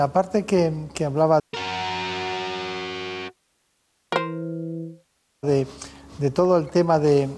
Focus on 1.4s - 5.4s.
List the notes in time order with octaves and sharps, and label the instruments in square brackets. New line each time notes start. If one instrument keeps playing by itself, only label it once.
[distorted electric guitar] F#4 A#4
[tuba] E3 [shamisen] A#4 C5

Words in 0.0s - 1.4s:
la parte que, que hablaba